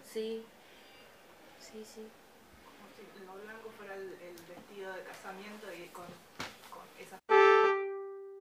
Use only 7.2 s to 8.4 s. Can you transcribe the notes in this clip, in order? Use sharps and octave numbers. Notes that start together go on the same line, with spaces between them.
G4 A4